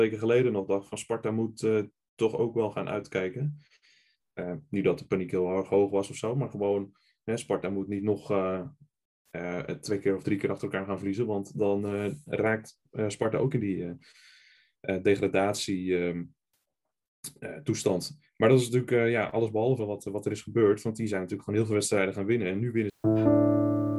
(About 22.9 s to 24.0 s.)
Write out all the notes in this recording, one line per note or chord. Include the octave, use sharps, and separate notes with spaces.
A2
D4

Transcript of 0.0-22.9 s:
weken geleden nog dacht van Sparta moet uh, toch ook wel gaan uitkijken. niet dat de paniek heel erg hoog was of zo, maar gewoon hè, Sparta moet niet nog twee keer of drie keer achter elkaar gaan verliezen. Want dan raakt Sparta ook in die degradatie ehm, toestand. Maar dat is natuurlijk ja, alles behalve wat, wat er is gebeurd. Want die zijn natuurlijk gewoon heel veel wedstrijden gaan winnen. En nu winnen